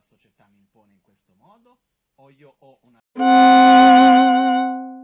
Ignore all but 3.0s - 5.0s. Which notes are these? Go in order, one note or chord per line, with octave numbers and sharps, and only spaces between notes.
C4 F#5